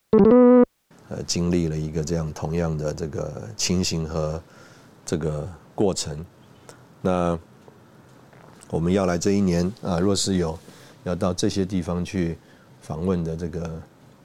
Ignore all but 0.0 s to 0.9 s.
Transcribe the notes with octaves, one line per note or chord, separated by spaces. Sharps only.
A3
G3
A3
B3